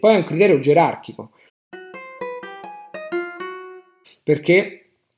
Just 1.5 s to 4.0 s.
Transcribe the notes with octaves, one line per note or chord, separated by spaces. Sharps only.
F#4
C5
B4
G4
G#5
D#5
F4
F#4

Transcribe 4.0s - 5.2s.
perché